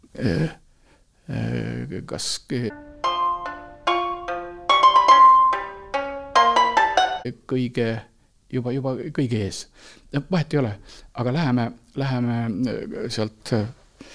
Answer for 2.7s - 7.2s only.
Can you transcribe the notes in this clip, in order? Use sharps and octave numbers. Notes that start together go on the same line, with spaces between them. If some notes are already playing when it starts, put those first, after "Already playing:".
Already playing: D4
F3 C6
D4
F4 C#6
F3
G3 C#6
C6
B5
C#4 C6
G3
C#4
A#3 C6
B5
G3 A5
F#5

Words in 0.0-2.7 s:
äh, äh, kas